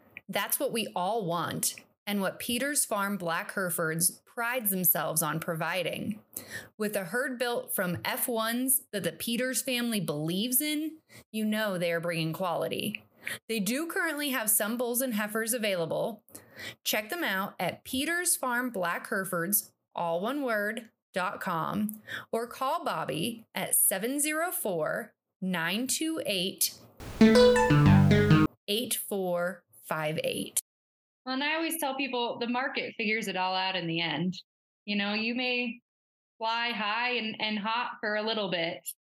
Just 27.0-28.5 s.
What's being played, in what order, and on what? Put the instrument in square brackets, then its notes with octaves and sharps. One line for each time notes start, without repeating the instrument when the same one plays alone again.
[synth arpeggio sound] A3
B4
A5
D3
G2
G#3
D#3